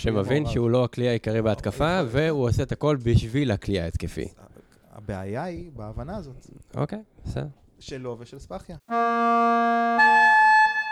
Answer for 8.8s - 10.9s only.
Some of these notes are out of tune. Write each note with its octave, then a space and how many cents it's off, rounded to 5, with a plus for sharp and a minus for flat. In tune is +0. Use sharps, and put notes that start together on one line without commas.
A#3 +0
A5 -30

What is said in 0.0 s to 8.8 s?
שמבין שהוא לא הכלי העיקרי בהתקפה, והוא עושה את הכל בשביל הכלי ההתקפי. הבעיה היא בהבנה הזאת. אוקיי, בסדר. שלו ושל ספחיה.